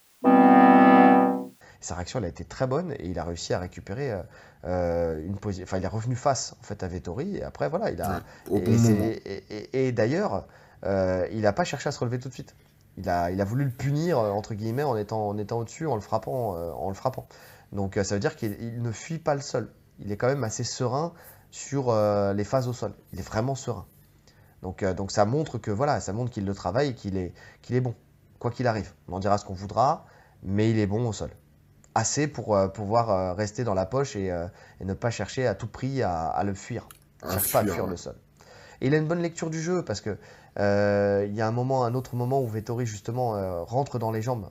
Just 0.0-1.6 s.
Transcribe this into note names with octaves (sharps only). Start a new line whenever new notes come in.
B2 E3 G3 B3 C4